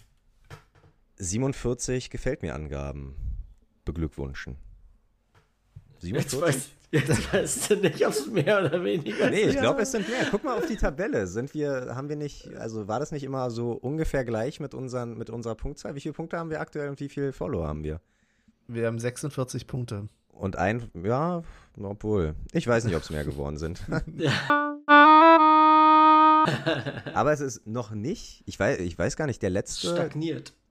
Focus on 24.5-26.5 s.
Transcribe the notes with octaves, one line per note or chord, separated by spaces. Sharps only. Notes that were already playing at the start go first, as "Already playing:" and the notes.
Already playing: D4
D4
D#4
E4
D#4